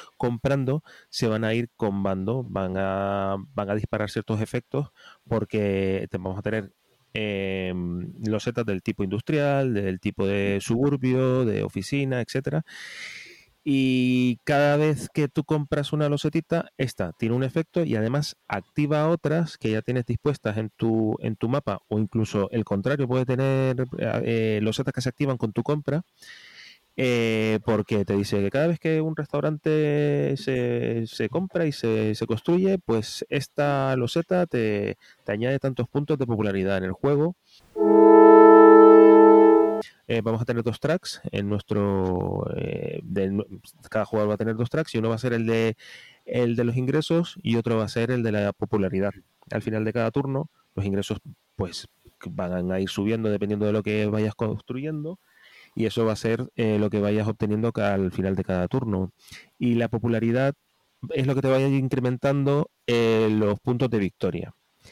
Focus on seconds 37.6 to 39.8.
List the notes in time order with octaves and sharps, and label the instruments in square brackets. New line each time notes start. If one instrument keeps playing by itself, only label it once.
[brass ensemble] G#3 E4 G#4 A4